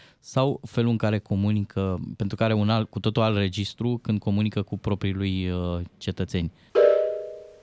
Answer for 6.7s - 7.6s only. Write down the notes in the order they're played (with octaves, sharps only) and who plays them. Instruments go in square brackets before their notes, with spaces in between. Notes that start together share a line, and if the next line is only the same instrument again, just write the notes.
[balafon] G4 G#4 A#4 B4 D5 D#5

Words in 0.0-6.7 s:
sau felul în care comunică, pentru că are un alt, cu totul alt registru când comunică cu proprii lui uh, cetățeni